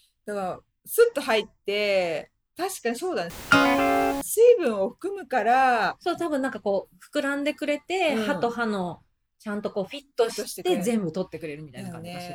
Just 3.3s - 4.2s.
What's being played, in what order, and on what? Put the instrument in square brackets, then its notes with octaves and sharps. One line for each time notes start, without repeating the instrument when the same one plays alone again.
[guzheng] C#4 F4 [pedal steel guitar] B4 D#5 F6
[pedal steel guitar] B3
G4 A4 F5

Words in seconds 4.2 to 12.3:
水分を含むから、そう、多分なんかこう、膨らんでくれて、うん歯と歯の、ちゃんとこう、フィットしして全部取ってくれるみたいな感じがする。